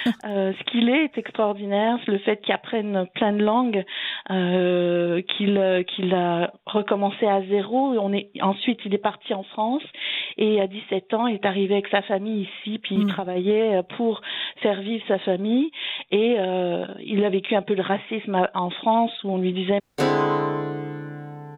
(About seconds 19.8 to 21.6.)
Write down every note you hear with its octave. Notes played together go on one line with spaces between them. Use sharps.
D3 G#3 C4 E4